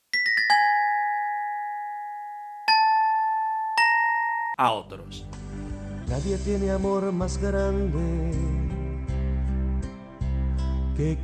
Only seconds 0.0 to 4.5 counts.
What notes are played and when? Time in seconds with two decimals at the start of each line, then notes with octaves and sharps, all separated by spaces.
0.14 B6
0.26 A#6
0.37 A6
0.50 G#5 G#6
2.68 A5 A6
3.78 A#5 A#6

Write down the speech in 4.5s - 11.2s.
a otros. Nadie tiene amor más grande que